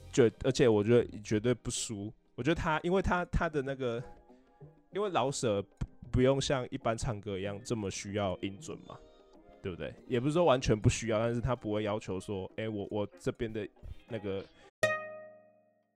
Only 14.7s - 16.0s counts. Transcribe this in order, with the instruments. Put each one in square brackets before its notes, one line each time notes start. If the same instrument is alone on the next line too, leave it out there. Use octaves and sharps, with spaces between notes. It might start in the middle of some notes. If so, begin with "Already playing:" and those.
[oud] D#5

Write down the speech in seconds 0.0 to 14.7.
绝，而且我觉得绝对不输。我觉得他，因为他他的那个，因为老舍不不用像一般唱歌一样这么需要音准嘛，对不对？也不是说完全不需要，但是他不会要求说，哎、我我这边的那个